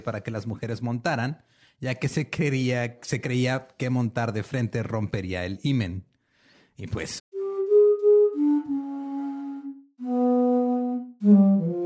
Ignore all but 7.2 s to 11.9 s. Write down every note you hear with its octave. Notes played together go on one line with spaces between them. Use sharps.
G4
G#4
G#4
D4
C#4
B3
G#3
G3
E3
F3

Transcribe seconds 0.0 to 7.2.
para que las mujeres montaran, ya que se creía, se creía que montar de frente rompería el himen. Y pues,